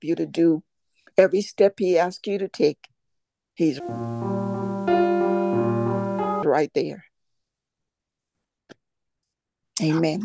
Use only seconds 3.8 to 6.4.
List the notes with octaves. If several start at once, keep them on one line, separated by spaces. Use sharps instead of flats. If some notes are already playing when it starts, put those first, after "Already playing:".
Already playing: F4
A#2
G3
G3
G3 F4
G3
A#2
G3
G3 G#4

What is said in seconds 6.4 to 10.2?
right there. Amen